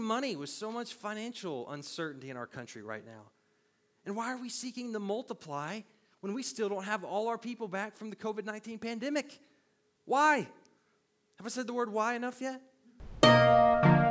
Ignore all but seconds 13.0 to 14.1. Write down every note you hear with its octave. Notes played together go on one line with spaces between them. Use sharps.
B2 A#3 D#5
D3 F3 A#3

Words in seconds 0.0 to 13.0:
money with so much financial uncertainty in our country right now? And why are we seeking to multiply when we still don't have all our people back from the COVID 19 pandemic? Why? Have I said the word why enough yet?